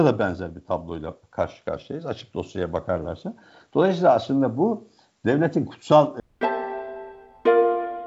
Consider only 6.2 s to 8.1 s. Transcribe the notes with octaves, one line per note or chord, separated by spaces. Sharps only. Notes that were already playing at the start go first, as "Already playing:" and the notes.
G4 C5 E5 A5
F4 A#4 D5 F5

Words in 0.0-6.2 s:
da benzer bir tabloyla karşı karşıyayız. Açık dosyaya bakarlarsa. Dolayısıyla aslında bu devletin kutsal,